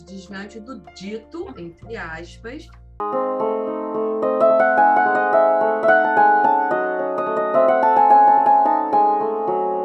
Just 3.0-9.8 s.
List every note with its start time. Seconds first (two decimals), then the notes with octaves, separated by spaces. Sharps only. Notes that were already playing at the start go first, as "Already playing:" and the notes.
Already playing: G#3 D#4 D#5
3.12 C4
3.40 A3
3.67 D#4
3.94 A3
4.22 C4 D#5
4.41 E5
4.50 A3
4.60 F#5
4.77 D#4 G#5
4.96 F#5
5.05 G#3
5.15 D#5
5.32 D#4 E5
5.61 A3
5.83 E5
5.88 D#4 F#5
6.04 A5
6.17 G#3 G#5
6.43 C#4 A5
6.71 F#3 D#5
6.99 C#4
7.18 D#5
7.26 A3
7.36 D#5
7.54 C4 E5
7.68 F#5
7.82 A3 A5
7.96 G#5
8.10 C#4 G#5
8.27 A5
8.37 A3
8.46 G#5
8.65 D#4 A5
8.93 G#3 G#5
9.20 A3
9.48 F#3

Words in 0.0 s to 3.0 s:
Desviante do dito, entre aspas,